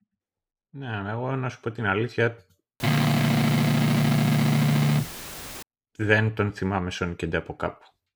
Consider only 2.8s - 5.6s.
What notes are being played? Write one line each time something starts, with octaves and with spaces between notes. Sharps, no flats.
D2 A#2